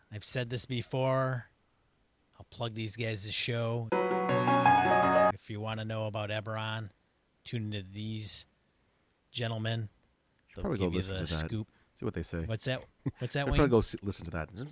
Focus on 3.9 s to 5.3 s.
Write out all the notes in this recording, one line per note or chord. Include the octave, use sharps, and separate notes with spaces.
F#3 B4
F#3
B2 C#5
C#4 G#5
F#2 G#5
F#5
F#3
D#5
F#2 D#5
D#5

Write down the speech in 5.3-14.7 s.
If you want to know about Eberron, tune into these gentlemen. They'll Probably go listen to that. scoop. See what they say. What's that? What's that, Wayne? probably go see, listen to that.